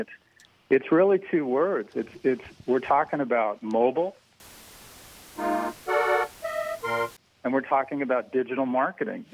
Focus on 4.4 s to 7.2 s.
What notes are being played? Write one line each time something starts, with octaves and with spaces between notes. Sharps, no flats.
G#3 A#3 D#4 F4
F#4 A4 A#4 D5 F#5
D#5 E5
A#2 A#4 C6